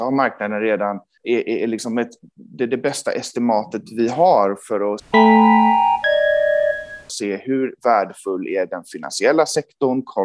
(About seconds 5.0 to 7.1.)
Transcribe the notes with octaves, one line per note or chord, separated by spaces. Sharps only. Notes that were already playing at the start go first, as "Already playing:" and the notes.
A3 G5 G#5 A#5 B5 B6
D5 D#5 G#6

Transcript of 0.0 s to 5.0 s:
har marknaden redan är, är liksom ett, det, det bästa estimatet vi har för att